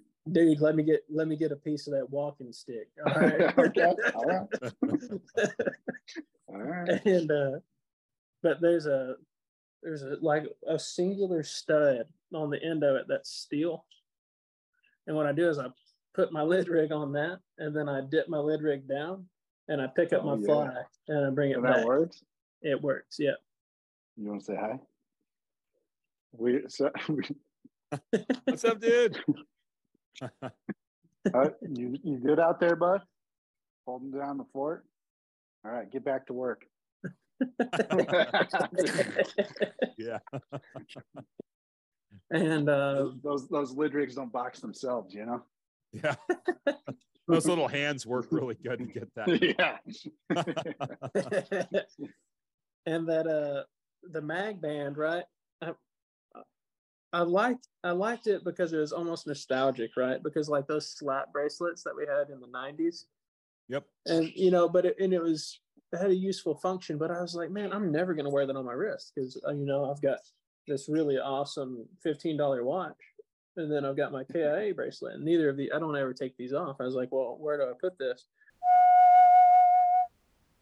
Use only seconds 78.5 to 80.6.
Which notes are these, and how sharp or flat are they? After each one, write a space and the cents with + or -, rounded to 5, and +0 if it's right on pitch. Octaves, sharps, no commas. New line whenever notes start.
F#5 -40